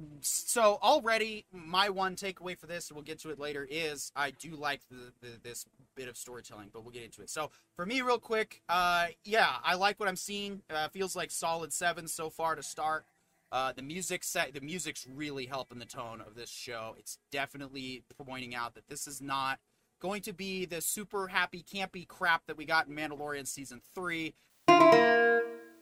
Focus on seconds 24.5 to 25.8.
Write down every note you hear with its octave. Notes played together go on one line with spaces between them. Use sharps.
F4
E4
A#3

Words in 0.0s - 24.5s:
so already my one takeaway for this, we'll get to it later, is I do like the, the this bit of storytelling, but we'll get into it. So for me, real quick, uh, yeah, I like what I'm seeing. Uh, feels like solid seven so far to start. Uh, the music set, the music's really helping the tone of this show. It's definitely pointing out that this is not going to be the super happy campy crap that we got in Mandalorian season three.